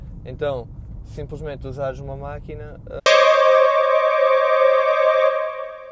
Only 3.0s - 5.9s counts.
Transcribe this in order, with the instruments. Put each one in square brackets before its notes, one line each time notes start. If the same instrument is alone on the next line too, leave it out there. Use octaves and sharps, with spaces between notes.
[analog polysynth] C5 C#5 D#5 C#6 D6